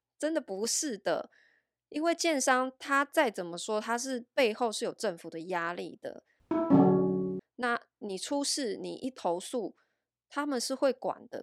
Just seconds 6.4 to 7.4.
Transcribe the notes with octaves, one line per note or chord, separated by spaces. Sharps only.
E4
D3 F#3 C#4